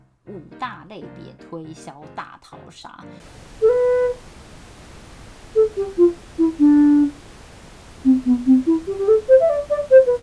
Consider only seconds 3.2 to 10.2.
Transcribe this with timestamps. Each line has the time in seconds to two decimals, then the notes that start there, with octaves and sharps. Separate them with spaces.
3.61 A4
3.68 B4
5.55 A4
5.76 G4
5.97 F4
6.38 E4
6.59 D4
8.04 C4
8.25 B3
8.45 C4
8.66 E4
8.86 G4
8.98 G4
9.07 A4
9.28 C5
9.40 E5
9.49 D5
9.69 D5
9.90 C5
10.06 B4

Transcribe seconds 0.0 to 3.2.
五大类别推销大逃杀。